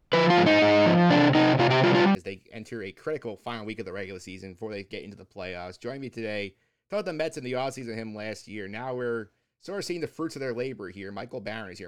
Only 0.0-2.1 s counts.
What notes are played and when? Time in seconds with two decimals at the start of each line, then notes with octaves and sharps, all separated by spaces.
0.13 F3 B4
0.30 F4
0.37 G#2
0.46 D#4
0.62 G#2
0.86 F3
1.10 C3 D4
1.35 C3 D#4
1.59 C3 F4
1.70 G4
1.83 G3 F4
1.95 F4